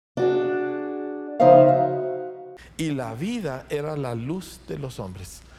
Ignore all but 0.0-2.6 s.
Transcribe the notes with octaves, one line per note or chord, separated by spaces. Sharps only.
D4 F#4 G#4
C#3 F3 D#4 C5 E5 F5
F#4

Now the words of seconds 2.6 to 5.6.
y la vida era la luz de los hombres.